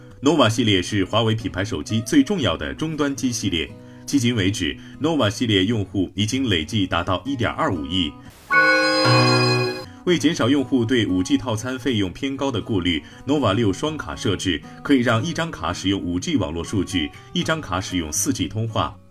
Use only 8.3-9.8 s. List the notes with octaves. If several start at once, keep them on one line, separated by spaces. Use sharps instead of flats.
D#3 C5 G#5 C#6 F#6 C#7
B2 F6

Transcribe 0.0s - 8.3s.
nova 系列是华为品牌手机最重要的终端机系列，迄今为止，nova 系列用户已经累计达到一点二五亿。